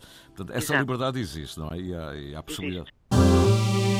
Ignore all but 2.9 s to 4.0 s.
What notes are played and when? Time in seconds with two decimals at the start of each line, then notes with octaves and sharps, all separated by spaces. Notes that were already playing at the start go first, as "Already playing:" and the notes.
3.11 F2 G3 G4
3.45 A2